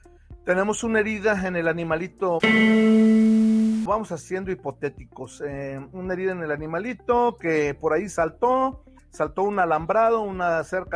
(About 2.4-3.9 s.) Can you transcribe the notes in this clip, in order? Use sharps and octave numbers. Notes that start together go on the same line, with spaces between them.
A3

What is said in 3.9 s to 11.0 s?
vamos haciendo hipotéticos, eh, una herida en el animalito que por ahí saltó, saltó un alambrado, una cerca